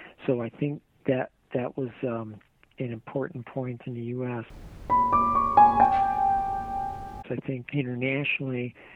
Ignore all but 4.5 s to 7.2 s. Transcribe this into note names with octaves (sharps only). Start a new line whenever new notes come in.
B5
D6
C#6
G#5
G5